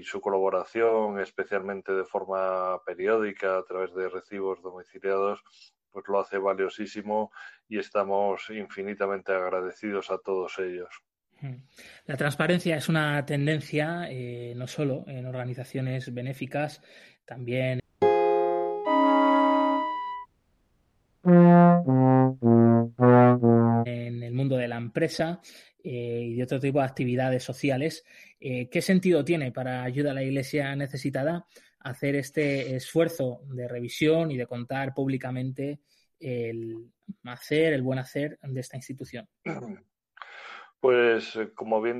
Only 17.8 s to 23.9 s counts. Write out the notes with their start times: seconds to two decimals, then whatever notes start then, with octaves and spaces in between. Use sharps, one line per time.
18.02 F3 G#4
18.87 C#4 D#4 B5
21.27 F3
21.87 C3
22.43 A#2
23.00 B2
23.43 A#2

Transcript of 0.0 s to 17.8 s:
su colaboración, especialmente de forma periódica a través de recibos domiciliados, pues lo hace valiosísimo y estamos infinitamente agradecidos a todos ellos. La transparencia es una tendencia eh, no solo en organizaciones benéficas, también